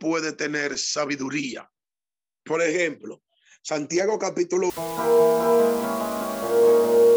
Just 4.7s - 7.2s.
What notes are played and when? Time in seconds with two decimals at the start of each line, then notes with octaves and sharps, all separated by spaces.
4.77 E3
4.97 A#3 E4 G4
5.18 E3
5.38 A#3 E4 G4
5.59 G#3
5.80 C#4 G4
6.00 G#3
6.21 C#4 G4
6.42 A#2
6.62 G#3 D#4
6.83 A#2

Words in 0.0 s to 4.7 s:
puede tener sabiduría. Por ejemplo, Santiago capítulo